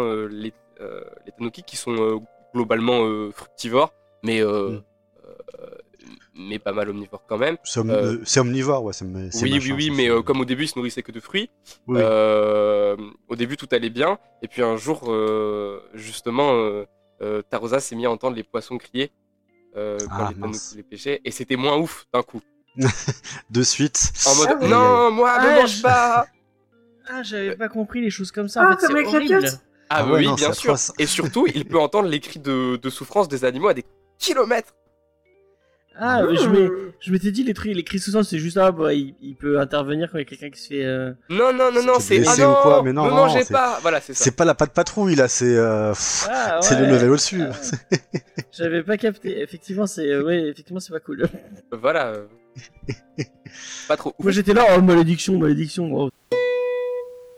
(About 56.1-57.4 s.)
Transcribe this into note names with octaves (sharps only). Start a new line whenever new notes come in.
B4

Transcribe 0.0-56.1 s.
euh, les, euh, les tanuki qui sont euh, globalement euh, fructivores, mais euh, Mm. Mais pas mal omnivores quand même. C'est Euh, c'est omnivore, ouais. c'est m- c'est Oui, machin, oui, oui, mais euh, comme au début, ils se nourrissaient que de fruits. Oui, oui. Euh, au début, tout allait bien, et puis un jour, euh, justement, euh, euh, Tarosa s'est mis à entendre les poissons crier euh, quand Ah, les les pêchaient, et c'était moins ouf d'un coup. De suite. En mode Ah oui. non, moi, Ah, me mange je- pas. Ah, j'avais pas compris les choses comme ça. Ah, en fait, comme c'est les horrible. Ah, Ah oui, ouais, oui, non, bien sûr. atroce. Et surtout, il peut entendre les cris de, de souffrance des animaux à des kilomètres. Ah, je Hmm. je m'étais dit les, tri- les cris sous c'est juste ah bah il, il peut intervenir quand il y a quelqu'un qui se fait. euh, Non, non, non, non, C'est c'est ah blessé non, ou quoi, mais non, non, pas. Voilà, c'est ça. C'est pas la patte patrouille là, c'est euh, Ah, c'est le level au-dessus. Ah. J'avais pas capté. Effectivement, c'est euh, ouais, effectivement c'est pas cool. Voilà. euh. pas trop. ouf. Moi j'étais là oh malédiction, malédiction. Oh